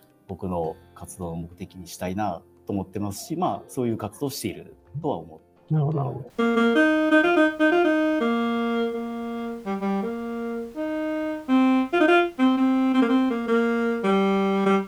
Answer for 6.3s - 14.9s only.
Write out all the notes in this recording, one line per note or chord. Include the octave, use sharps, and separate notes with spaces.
A#3
A#3
D#4
D#4
F4
D#4
D#4
F4
D#4
A#3
A#3
G3
G3
A#3
D#4
C4
F4
D#4
F4
C4
C4
C4
A#3
C4
A#3
A#3
G3
G3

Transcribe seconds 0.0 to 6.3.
僕の活動の目的にしたいなと思ってますし、まあ、そういう活動をしているとは思う。なるほど。